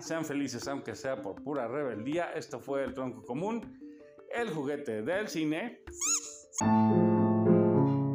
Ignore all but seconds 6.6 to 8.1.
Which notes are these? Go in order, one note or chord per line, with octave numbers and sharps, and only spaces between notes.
A2 A5
F3 G#3
A2
F3 G#3
C#3